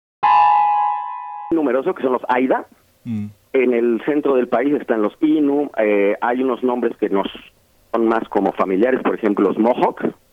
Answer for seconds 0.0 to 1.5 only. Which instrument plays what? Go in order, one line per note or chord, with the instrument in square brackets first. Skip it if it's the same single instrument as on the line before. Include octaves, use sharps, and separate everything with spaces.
[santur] G#5 A5 B5 C6